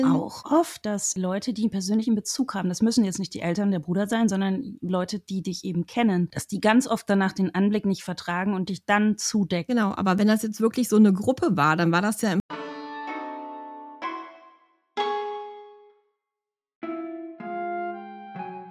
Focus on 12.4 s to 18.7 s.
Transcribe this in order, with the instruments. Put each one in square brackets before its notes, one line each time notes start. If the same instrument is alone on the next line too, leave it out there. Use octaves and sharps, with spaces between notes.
[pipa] C#3 B5 [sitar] A3 D4
[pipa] C4 D#4 F#4
E4 F#4 C6
[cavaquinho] G#4 C#6
[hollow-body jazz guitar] E4 F4
[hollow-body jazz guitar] G#3 [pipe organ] F4 F5
[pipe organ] G5
[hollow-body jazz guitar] F#3 G#5